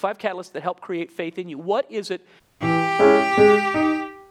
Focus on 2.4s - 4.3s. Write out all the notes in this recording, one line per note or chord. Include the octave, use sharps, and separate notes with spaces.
E3 G4
G#3 C#4 E4
G#3
D#4